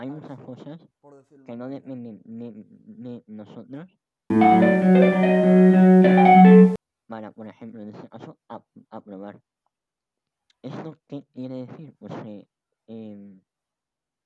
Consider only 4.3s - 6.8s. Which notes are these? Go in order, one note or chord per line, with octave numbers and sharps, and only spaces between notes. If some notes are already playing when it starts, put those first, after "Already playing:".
Already playing: A2
F#5
F#3
D5
F#3
C5
D5
F#3
D#5
F#3
F#3
F#3 D5
G5
F#5
F#3
A4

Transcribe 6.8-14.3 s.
para, por ejemplo, en este caso, ap- aprobar. ¿Esto qué quiere decir? Pues que em,